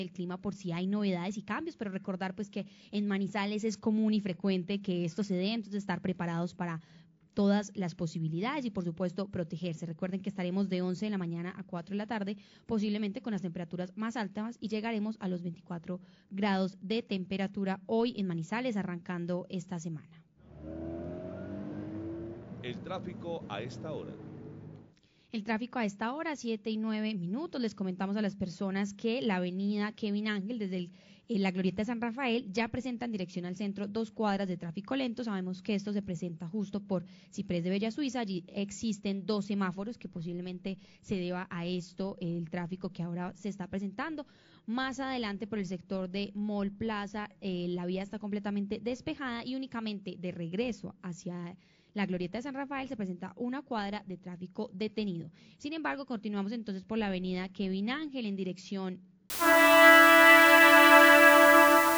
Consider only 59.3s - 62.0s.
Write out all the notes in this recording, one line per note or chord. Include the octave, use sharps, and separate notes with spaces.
D4 E4